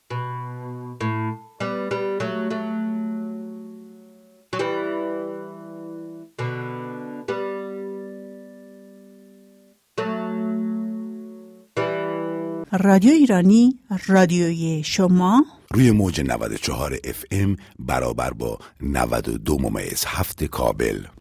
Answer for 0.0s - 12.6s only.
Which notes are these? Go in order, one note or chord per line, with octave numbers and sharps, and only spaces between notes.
B2
A2
G3 B3
G3 B3
F#3 A3
F#3 A3
F#3
E3 G3
B2 D3
G3 B3
F#3 A3
E3 G3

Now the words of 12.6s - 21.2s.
رادیو ایرانی رادیوی شما. روی موج 94 اف ام برابر با 92 ممیز هفت کابل.